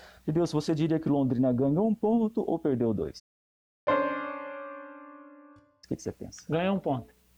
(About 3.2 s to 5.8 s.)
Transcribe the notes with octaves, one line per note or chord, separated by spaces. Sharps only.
C#4 D4 C5 D5